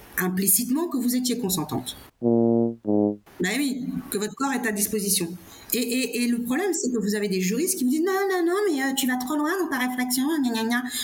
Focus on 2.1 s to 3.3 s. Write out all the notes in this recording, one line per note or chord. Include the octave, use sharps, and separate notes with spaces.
A#2
G#2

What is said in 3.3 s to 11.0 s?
Ben oui, que votre corps est à disposition. Et, et, et le problème, c'est que vous avez des juristes qui vous disent non, non, non, mais euh, tu vas trop loin dans ta réflexion, gna, gna, gna.